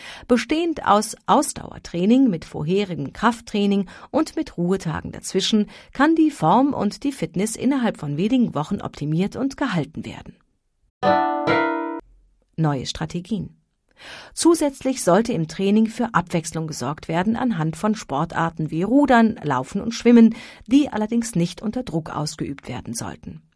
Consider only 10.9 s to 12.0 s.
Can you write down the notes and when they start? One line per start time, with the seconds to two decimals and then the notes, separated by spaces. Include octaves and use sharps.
11.03 B3 D4 E4
11.47 E4 A#4 B4 F5